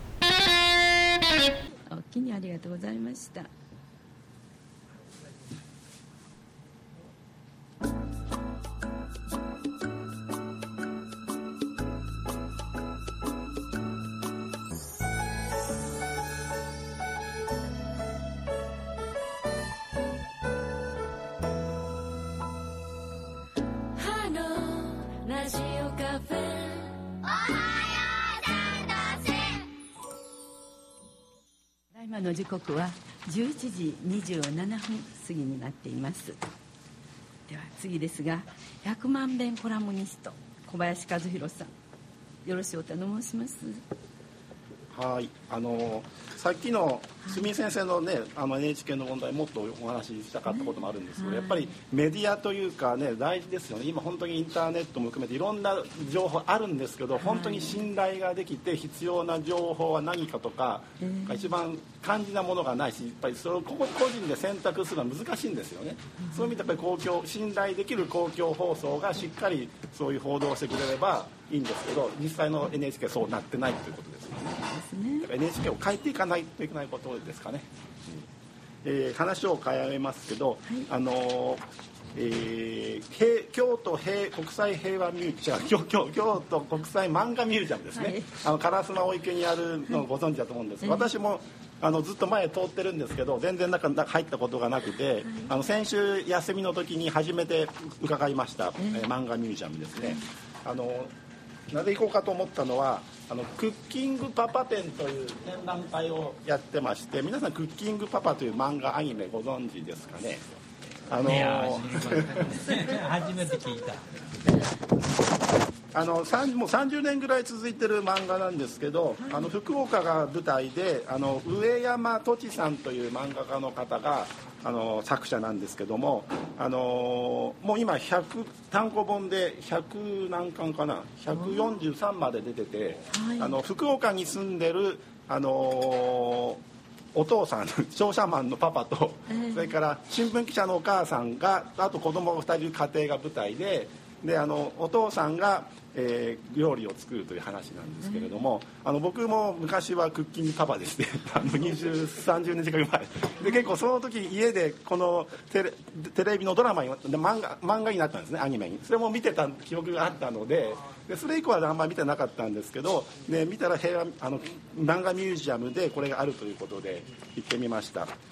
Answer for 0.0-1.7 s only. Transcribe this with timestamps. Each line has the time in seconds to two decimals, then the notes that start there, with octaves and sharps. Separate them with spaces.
0.22 F4
0.30 F#4
0.40 G4
0.47 F4
1.22 E4
1.30 D#4
1.38 C#4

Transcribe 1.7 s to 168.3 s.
おおきにありがとうございましたの時刻は 11時27分 過ぎになっています。では次ですが 100万遍コラムニスト 小林和弘さんよろしくお頼申します。はいあの さっきの住井先生のねあの NHK の問題もっとお話ししたかったこともあるんですけど、はいやっぱりメディアというかね大事ですよね。今本当にインターネットも含めていろんな情報あるんですけど、本当に信頼ができて必要な情報は何かとか、えー一番肝心なものがないしやっぱりそれを個人で選択するのは難しいんですよね、そういう意味でやっぱり公共信頼できる公共放送がしっかりそういう報道をしてくれればいいんですけど実際の NHK はそうなってないということです。よね。ですね。だから NHK を変えていかないといけないことですかね。えー話を変えますけど、あのーえー平京都平国際平和ミュージアム。京京京都国際漫画ミュージアムですね、はい。あの烏丸池にあるのをご存知だと思うんですけど、私もあのずっと前通ってるんですけど全然中に入ったことがなくて、あの先週休みの時に初めて伺いました、えー。漫画ミュージアムですね。あのなぜ行こうかと思ったのはあのクッキングパパ展という展覧会をやってまして皆さんクッキングパパという漫画アニメご存知ですかね？あのいや初めて聞いた あのもう30年ぐらい続いてる漫画なんですけど、あの福岡が舞台であの上山栃さんという漫画家の方が あの作者なんですけども、あのもう今100単行本で100何巻かな？143まで出てて、はい。あの福岡に住んでるあのお父さん 商社マンのパパと、ええ。それから新聞記者のお母さんがあと子供が2人いる家庭が舞台で であのお父さんが、えー料理を作るという話なんですけれども、あの僕も昔はクッキングパパでして2030年近く前。で結構その時家でこのテレテレビのドラマに漫画漫画になったんですねアニメに。それも見てた記憶があったのででそれ以降はあんまり見てなかったんですけど、ね、見たら平和あの漫画ミュージアムでこれがあるということで行ってみました。